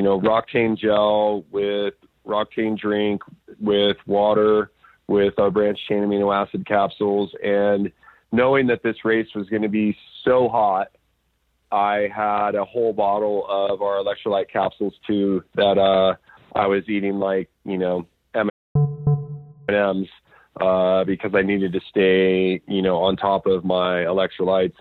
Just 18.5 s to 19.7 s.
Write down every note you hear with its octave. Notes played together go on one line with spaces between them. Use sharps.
D3
D3